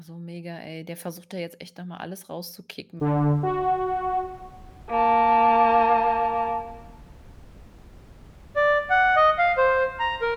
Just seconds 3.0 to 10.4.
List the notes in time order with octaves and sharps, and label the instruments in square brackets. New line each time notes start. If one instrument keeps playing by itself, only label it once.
[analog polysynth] D3
F#4
[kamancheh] A#3 A5
[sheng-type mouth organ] D5
F#5
D#5
F5
C5
A#5
A#4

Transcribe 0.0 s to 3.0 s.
so mega, ey. Der versucht da jetzt echt nochmal alles rauszukicken